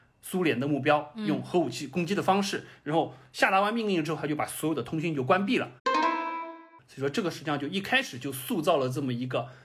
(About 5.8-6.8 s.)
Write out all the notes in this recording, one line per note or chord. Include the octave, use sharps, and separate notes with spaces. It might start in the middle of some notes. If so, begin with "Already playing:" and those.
C5
D#4
E4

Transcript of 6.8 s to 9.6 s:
所以说，这个实际上就一开始就塑造了这么一个